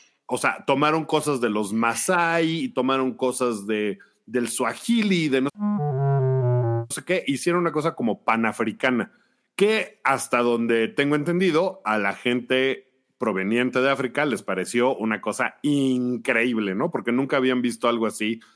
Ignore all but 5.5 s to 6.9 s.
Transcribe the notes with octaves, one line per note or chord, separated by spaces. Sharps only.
G#3
D3
C3
C#3
C3
B2
A#2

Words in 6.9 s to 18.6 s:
sé qué, hicieron una cosa como panafricana, que hasta donde tengo entendido, a la gente proveniente de África les pareció una cosa increíble, ¿no? Porque nunca habían visto algo así